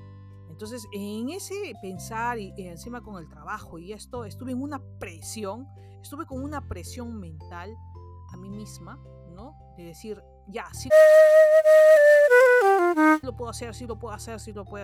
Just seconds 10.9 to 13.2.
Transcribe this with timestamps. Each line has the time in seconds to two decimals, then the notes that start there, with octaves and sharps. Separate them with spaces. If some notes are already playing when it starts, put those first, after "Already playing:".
Already playing: D#5
11.64 D#5
11.97 D5
12.29 B4
12.41 C5
12.46 B4
12.61 G4
12.79 F4
12.95 D#4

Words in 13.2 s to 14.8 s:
lo puedo hacer, sí lo puedo hacer, sí lo puedo